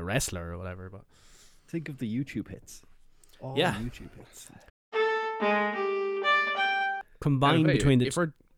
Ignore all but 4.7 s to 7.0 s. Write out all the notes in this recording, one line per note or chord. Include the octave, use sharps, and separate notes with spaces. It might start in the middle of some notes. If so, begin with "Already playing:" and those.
A4
G#3
G4
D5
G5